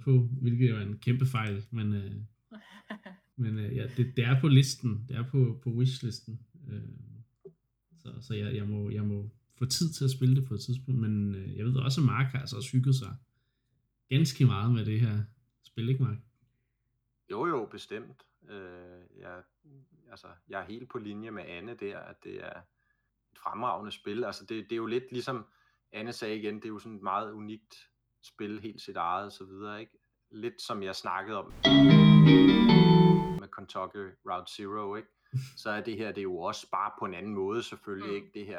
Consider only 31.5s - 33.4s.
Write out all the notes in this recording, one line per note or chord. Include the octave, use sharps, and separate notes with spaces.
C#2 C#4 G4 E5
D#3 G3 G#3 A#4
C#4 D#4 F#4 A#4
G3 A#3
E3 F#3 A4